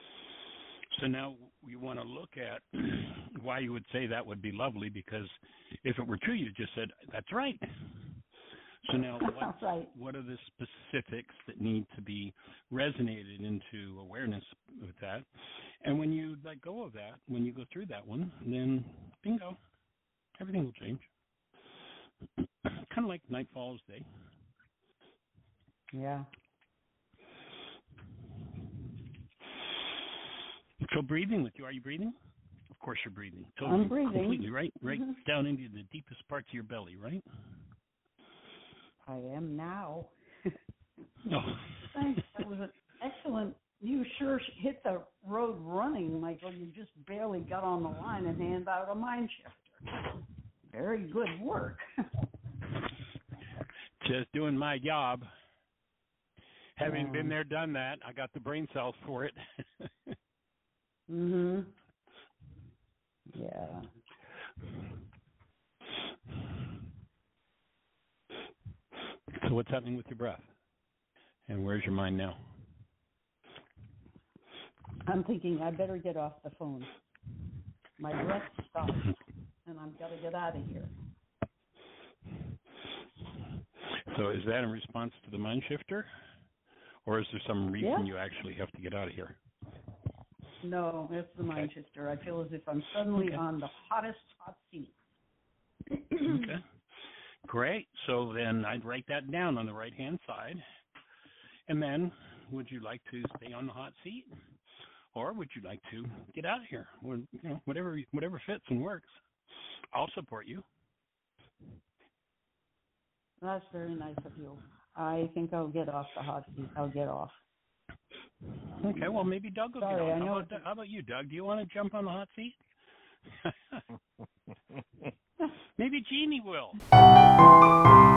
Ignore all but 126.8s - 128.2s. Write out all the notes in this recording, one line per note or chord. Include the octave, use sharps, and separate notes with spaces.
C2 F#5
G5
E3 C6
D6
C2 C6